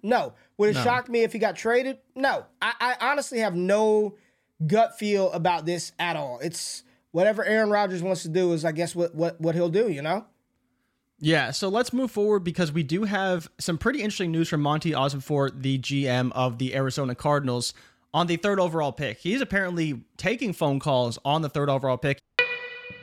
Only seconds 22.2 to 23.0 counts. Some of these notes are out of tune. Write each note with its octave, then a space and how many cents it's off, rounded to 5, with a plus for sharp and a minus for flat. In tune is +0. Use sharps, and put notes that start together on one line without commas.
B4 -15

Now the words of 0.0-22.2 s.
No. Would it shock me if he got traded? No. I, I honestly have no gut feel about this at all. It's whatever Aaron Rodgers wants to do is, I guess, what what what he'll do. You know? Yeah, so let's move forward because we do have some pretty interesting news from Monti Ossenfort, the GM of the Arizona Cardinals, on the third overall pick. He's apparently taking phone calls on the third overall pick.